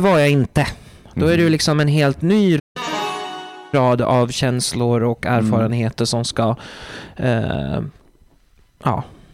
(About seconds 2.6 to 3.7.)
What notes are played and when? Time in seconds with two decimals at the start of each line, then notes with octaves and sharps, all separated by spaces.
2.76 B3
2.82 A#3
2.87 D#4
2.92 G#3
2.98 F#4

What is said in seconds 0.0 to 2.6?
var jag inte. Då är det Mm. liksom en helt ny